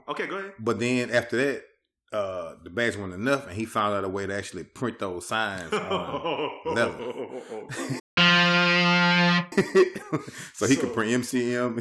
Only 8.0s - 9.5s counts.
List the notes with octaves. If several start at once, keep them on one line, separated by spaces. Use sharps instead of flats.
F3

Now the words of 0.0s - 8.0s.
He- okay, go ahead. But then after that, uh, the bags weren't enough, and he found out a way to actually print those signs. on leather.